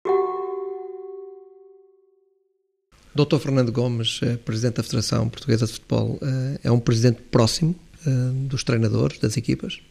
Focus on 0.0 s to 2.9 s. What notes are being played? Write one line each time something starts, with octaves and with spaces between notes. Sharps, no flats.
F#4 G4 F#5